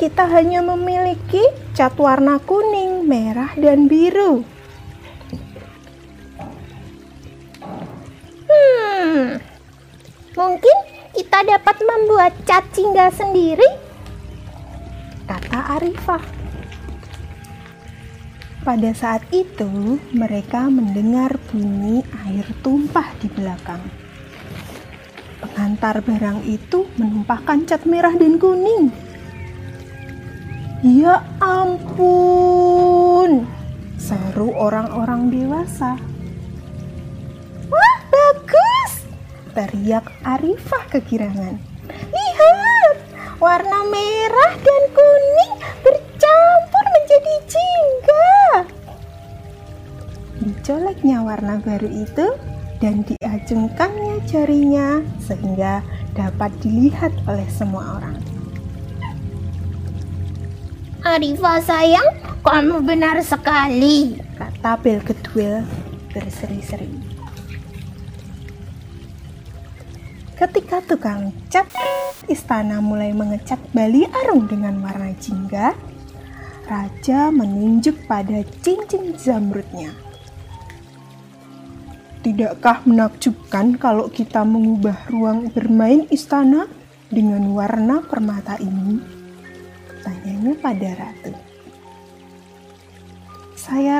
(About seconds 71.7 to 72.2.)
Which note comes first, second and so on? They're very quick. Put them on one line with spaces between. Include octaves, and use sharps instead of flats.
F#5 B5 C5 D#5 C#5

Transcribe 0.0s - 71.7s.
kita hanya memiliki cat warna kuning, merah, dan biru. Hmm, mungkin kita dapat membuat cat jingga sendiri, kata Arifah. Pada saat itu, mereka mendengar bunyi air tumpah di belakang. Pengantar barang itu menumpahkan cat merah dan kuning. Ya ampun, seru orang-orang dewasa. Wah, bagus! Teriak Arifah kegirangan. Lihat, warna merah dan kuning Dicoleknya warna baru itu dan diacungkannya jarinya sehingga dapat dilihat oleh semua orang. Arifah sayang, kamu benar sekali, kata Bel Kedwil berseri-seri. Ketika tukang cat